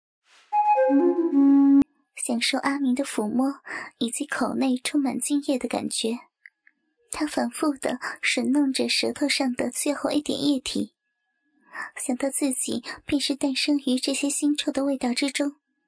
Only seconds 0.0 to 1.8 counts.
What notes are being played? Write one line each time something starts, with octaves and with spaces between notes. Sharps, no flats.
G#5
G#5
C5
C#4
F4
E4
C#4